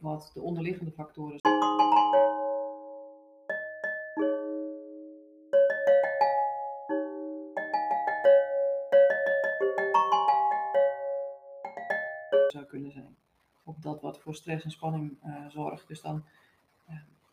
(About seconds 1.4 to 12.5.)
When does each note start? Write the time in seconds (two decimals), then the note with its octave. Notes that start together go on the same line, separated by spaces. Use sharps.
1.45 D#4 G#4 C5 G#5 C6
1.62 C6 D#6
1.79 G#5 C6
1.92 A#5
1.96 G#5 C6
2.13 C#5
3.50 D#5
3.84 D#5
4.17 D#4 G#4 C#5
5.53 C#5
5.70 D#5
5.87 C#5 F5
6.04 D#5 G5
6.21 F5 G#5
6.89 D#4 G4 C#5
7.57 D#5 G5
7.74 F5 G#5
7.90 F5 G#5
8.07 D#5 G5
8.24 C#5 F5
8.92 C#5 F5
9.10 D#5
9.27 D#5
9.44 D#5
9.61 G4 C5
9.78 D#5 G5
9.94 A#5 C#6
10.12 G#5 C6
10.28 F5 G#5
10.51 D#5 G5
10.74 C#5 F5
11.65 G5
11.77 F5
11.90 D#5 G5
12.32 G#4 C#5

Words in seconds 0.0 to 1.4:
wat de onderliggende factoren